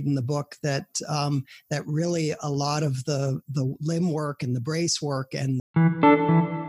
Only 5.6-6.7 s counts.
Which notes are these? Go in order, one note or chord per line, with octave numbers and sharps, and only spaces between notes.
E3
D4 A4
E3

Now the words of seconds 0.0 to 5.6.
in the book that um, that really a lot of the the limb work and the brace work and